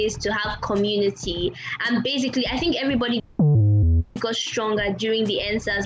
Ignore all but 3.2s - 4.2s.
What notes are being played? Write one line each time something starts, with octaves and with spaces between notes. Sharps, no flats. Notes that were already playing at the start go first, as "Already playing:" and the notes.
D3
A2
G#2
E2